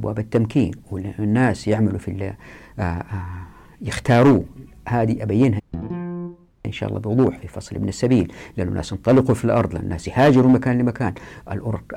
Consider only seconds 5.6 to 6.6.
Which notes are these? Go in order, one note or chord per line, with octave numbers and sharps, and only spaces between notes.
E2
A2
F3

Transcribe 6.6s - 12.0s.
إن شاء الله بوضوح في فصل ابن السبيل. لأن الناس انطلقوا في الأرض لأن الناس يهاجروا مكان لمكان. الكرة